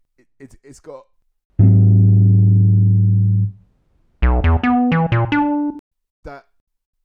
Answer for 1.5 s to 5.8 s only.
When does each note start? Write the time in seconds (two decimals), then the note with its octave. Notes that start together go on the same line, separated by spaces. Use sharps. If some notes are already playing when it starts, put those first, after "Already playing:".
1.59 G#2 F#3 C4
4.22 B1
4.44 E2
4.63 B3
4.92 E3
5.12 A#2
5.32 D4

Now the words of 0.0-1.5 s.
it, it it's got